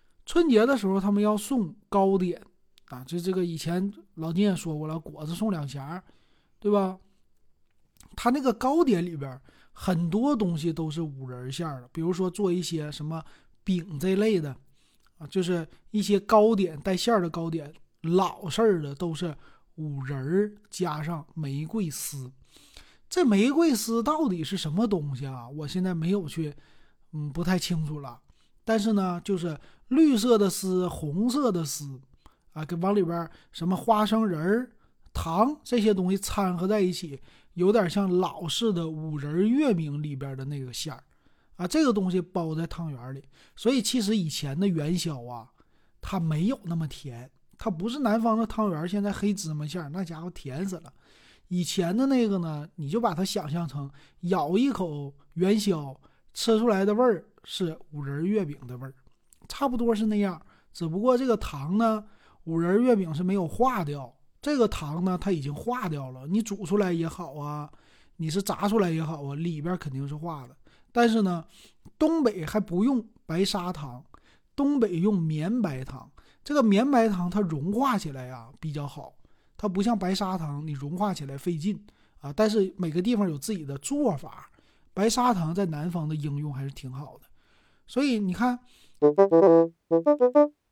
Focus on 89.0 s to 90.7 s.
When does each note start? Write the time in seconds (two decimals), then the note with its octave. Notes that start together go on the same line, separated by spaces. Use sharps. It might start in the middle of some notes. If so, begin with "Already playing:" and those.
89.03 D3
89.18 G3
89.32 E3
89.42 G3
89.48 E3
89.92 E3
90.07 D4
90.21 B3
90.36 D4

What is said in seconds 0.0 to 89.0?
春节的时候他们要送糕点啊，就这个以前老金也说过了，果子送两匣，对吧？他那个糕点里边。很多东西都是五仁馅儿的，比如说做一些什么饼这类的，啊，就是一些糕点带馅儿的糕点，老式儿的都是五仁儿加上玫瑰丝。这玫瑰丝到底是什么东西啊？我现在没有去，嗯，不太清楚了。但是呢，就是绿色的丝，红色的丝，啊，给往里边什么花生仁儿。糖这些东西掺和在一起，有点像老式的五仁月饼里边的那个馅儿啊。这个东西包在汤圆里，所以其实以前的元宵啊，它没有那么甜，它不是南方的汤圆。现在黑芝麻馅儿那家伙甜死了。以前的那个呢，你就把它想象成咬一口元宵，吃出来的味儿是五仁月饼的味儿，差不多是那样。只不过这个糖呢，五仁月饼是没有化掉。这个糖呢，它已经化掉了。你煮出来也好啊，你是炸出来也好啊，里边肯定是化的。但是呢，东北还不用白砂糖，东北用绵白糖。这个绵白糖它融化起来呀比较好，它不像白砂糖，你融化起来费劲啊。但是每个地方有自己的做法，白砂糖在南方的应用还是挺好的。所以你看，